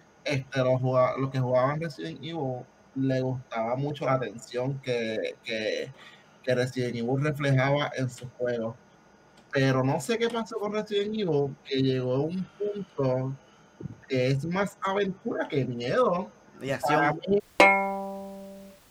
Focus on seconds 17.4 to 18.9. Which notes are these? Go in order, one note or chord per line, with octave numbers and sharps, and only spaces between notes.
G3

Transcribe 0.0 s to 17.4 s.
este, los, los que jugaban Resident Evil le gustaba mucho la atención que, que, que Resident Evil reflejaba en sus juegos. Pero no sé qué pasó con Resident Evil, que llegó a un punto que es más aventura que miedo. Y Para acción.